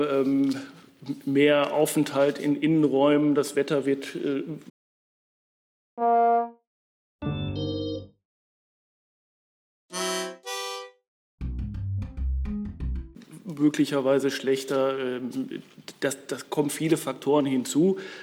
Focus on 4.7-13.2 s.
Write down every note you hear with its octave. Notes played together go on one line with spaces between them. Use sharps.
A#3
G1 E2 D3 A3 D4
D#4 A#4 C5
F#3 C4 E4
G4 B4
B1
G#2
G2
C4
C2
G#3
E2
B1
E4